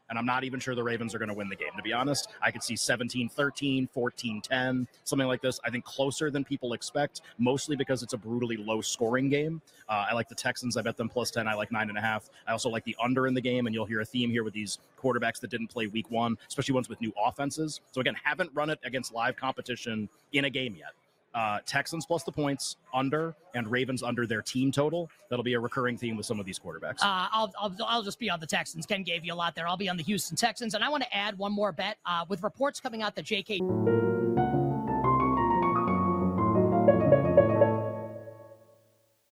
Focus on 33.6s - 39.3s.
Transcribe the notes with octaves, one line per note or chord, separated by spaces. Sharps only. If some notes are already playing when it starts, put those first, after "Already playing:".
Already playing: F#3
A2
A#2 A#4
F#3
A#2
C#2 F#5
C#3
A3
C2 A5
C3 C6
C2 C#6
A#2 A#5
A#5
F3
C#6
A#2 D#6
F#2 C#6
F3
F#2
A2 C6
F#3 D#5
A2 F5
F2 C#5
D#5
C#3
C#5
F2 D#5
A2 C#5
D#5
A3
C#5